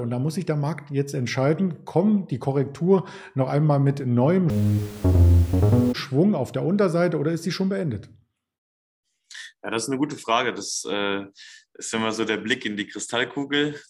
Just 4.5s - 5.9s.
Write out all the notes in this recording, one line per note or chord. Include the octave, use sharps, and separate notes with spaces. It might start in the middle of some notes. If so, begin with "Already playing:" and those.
Already playing: G#2
F#2
F2
F#2
G#2
B2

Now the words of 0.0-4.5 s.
Und da muss sich der Markt jetzt entscheiden, kommt die Korrektur noch einmal mit neuem